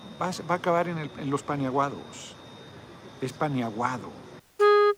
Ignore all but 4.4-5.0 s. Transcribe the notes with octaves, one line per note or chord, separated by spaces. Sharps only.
G#4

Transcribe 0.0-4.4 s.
va, a acabar en, en los paniaguados. Es paniaguado.